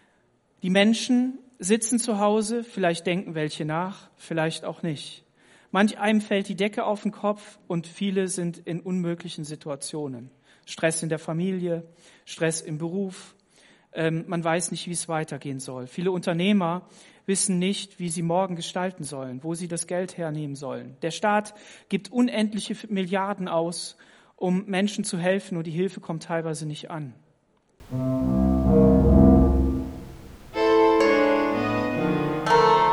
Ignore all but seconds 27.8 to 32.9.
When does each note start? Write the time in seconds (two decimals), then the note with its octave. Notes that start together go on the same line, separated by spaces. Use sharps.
27.91 C3
28.23 C2
28.63 C2 D#3
29.01 F1 C2
30.54 E4 A4 C5
31.00 G#3 D4 E4 C#5
31.56 A2 B3 D#5
31.93 D3 D#3 F3
32.46 A3 A4 A#4 C5